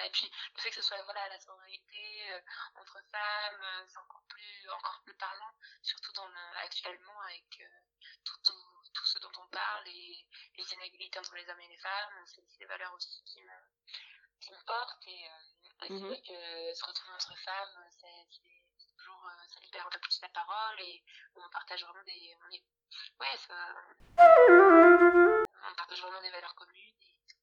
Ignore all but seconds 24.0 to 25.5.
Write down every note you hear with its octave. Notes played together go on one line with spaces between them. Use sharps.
F5
E5
B4
F4
G4
E4
F4
F4
F4
A4